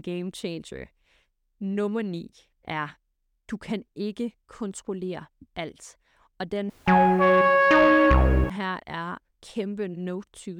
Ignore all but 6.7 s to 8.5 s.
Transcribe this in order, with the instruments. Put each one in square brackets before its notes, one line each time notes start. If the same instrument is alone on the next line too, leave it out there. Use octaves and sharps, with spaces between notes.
[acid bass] F#3 [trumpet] G#5
[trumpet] C#5
[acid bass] D#4
C2